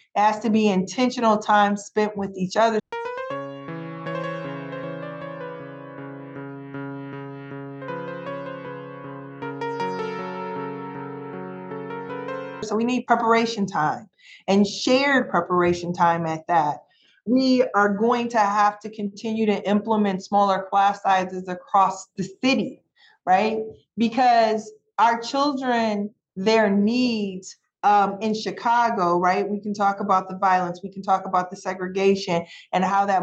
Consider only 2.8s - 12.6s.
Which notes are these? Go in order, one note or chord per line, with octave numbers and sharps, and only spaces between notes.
A#4
B4
C5
C#3 C#5
E3
E3 C#5
C5
C#5
C#3
C5
E3 C#5
D5
E3 C#5
B4
C#3
C#3
C#3
C#3
C#3
C#3
C5
F3 B4
C5
C#3 C#5
C5
C#3 B4
C#3
C#3 A#4
A#4
F#3 A#4
A4
F#3
C#3
C#3
F#3
C#3 A4
A#4
C#3 B4
C5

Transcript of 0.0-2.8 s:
It has to be intentional time spent with each other.